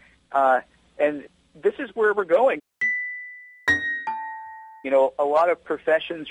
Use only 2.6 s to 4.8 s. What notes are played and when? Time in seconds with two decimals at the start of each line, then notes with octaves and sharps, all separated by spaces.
2.81 B6
3.68 A#6
4.07 A5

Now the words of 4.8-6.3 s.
You know, a lot of professions